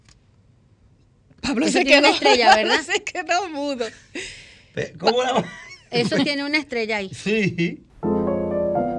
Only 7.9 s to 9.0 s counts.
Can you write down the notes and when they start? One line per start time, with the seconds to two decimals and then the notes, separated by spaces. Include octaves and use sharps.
8.03 F2 F3 G#3 A4
8.27 C#5
8.51 D5
8.75 F3 B3 F5